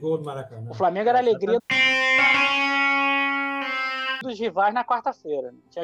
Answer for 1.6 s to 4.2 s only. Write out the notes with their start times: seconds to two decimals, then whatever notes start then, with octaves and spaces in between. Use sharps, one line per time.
1.71 C4
2.18 C#4
2.26 C4
2.34 C#4
3.61 C4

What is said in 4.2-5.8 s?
dos rivais na quarta-feira. Tinha